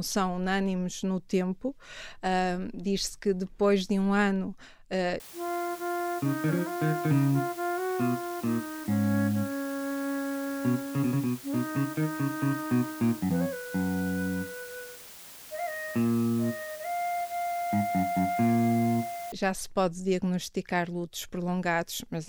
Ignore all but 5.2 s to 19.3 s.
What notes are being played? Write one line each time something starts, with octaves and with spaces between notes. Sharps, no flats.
F4
F4
C#3 D#4
D#3
F3 C#4
D#4
F4
D#3
D#3
C#3 D#4
F4
F4
F#4
B2 F4
A#2 D#4
G#2 C#4
C#4
B2
C#3
B2
C#3
B2
C#4
B2 D#4
C#3
D#3 D#4
C#3
C#3
B2
A#2
F#2
F2 B4
C#5
B4
F#2
D#5
F5
D#5
A#2
D#5
D#5
F5
F5
G#2
F#2
F#2
A#2